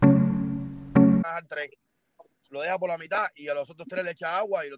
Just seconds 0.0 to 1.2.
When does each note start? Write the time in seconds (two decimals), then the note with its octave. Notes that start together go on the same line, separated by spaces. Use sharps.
0.02 C#3 F#3 A3 C#4
0.95 C#3 F#3 A3 C#4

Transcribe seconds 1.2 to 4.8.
a dejar tres. Lo dejas por la mitad y a los otros tres le echas agua y lo